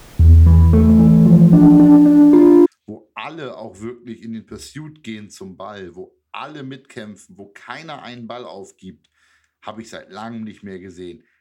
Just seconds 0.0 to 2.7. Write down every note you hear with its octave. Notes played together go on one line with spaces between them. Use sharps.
E2
E3
A3
E3
F3
D4
D4
D4
F4